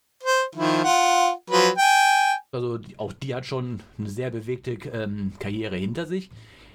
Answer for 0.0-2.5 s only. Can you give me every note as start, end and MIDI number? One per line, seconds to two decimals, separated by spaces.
0.23 0.43 72
0.56 0.83 51
0.56 0.83 53
0.56 0.83 64
0.84 1.31 65
0.84 1.31 78
1.50 1.69 53
1.50 1.69 54
1.50 1.69 71
1.78 2.33 79
1.78 2.33 80